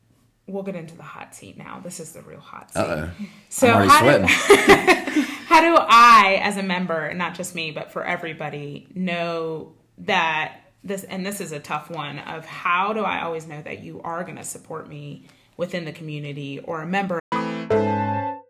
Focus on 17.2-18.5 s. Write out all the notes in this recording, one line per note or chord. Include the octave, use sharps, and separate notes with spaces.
E3 A3 C4 B5 D#6
G#2 C#4 A4 B4 C5 E5 A5